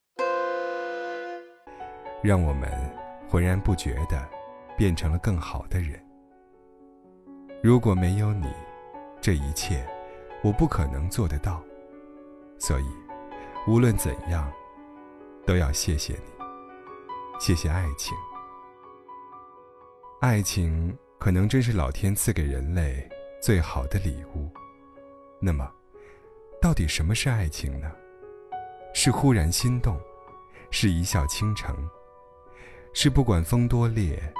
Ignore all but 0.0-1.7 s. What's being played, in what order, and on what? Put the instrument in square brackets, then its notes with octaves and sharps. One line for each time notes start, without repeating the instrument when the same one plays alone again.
[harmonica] F4 B4 [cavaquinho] C5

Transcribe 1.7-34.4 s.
让我们浑然不觉地变成了更好的人。如果没有你，这一切我不可能做得到。所以，无论怎样，都要谢谢你，谢谢爱情。爱情可能真是老天赐给人类最好的礼物。那么，到底什么是爱情呢？是忽然心动，是一笑倾城。是不管风多烈，